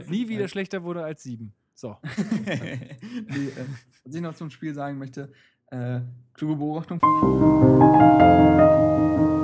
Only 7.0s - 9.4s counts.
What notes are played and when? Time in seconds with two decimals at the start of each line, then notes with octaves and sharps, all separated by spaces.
7.03 D#3 C6
7.22 C2
7.41 D#3
7.62 C3
7.80 D#3 G#5
7.94 G#5
8.00 D#3 F5
8.19 F2 F5
8.38 D#3
8.59 D#3 D#5
8.78 D#3
8.97 D#3
9.16 D#3